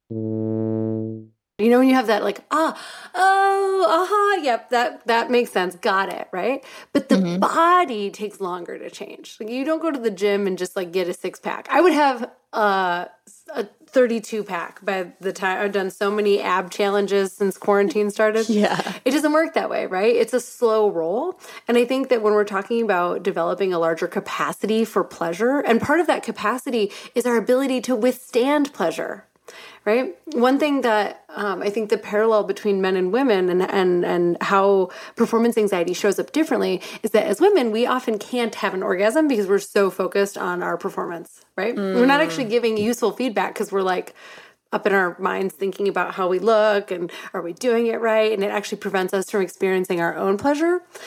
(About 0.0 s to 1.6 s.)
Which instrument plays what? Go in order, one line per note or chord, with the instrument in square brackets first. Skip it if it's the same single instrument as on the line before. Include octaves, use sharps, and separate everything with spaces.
[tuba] A2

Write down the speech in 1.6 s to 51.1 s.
You know, when you have that like, ah, oh, uh-huh, yep, that that makes sense. Got it, right? But the mm-hmm. body takes longer to change. Like you don't go to the gym and just like get a six pack. I would have uh, a 32 pack by the time I've done so many ab challenges since quarantine started. Yeah. It doesn't work that way, right? It's a slow roll. And I think that when we're talking about developing a larger capacity for pleasure, and part of that capacity is our ability to withstand pleasure. Right? One thing that um, I think the parallel between men and women and, and, and how performance anxiety shows up differently is that as women, we often can't have an orgasm because we're so focused on our performance, right? Mm. We're not actually giving useful feedback because we're like, up in our minds thinking about how we look and are we doing it right? And it actually prevents us from experiencing our own pleasure.